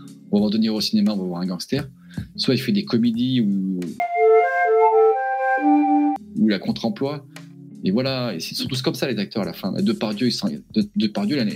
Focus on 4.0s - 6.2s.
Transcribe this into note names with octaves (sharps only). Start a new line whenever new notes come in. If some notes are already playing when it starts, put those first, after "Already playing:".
Already playing: F5
A4
C5
A4
A5
A4 G5
C5
C5
D4
D4